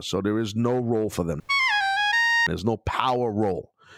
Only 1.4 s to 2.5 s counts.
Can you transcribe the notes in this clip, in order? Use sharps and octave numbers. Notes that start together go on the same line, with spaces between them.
C#6
C6
G#5
G5
G#5
A#5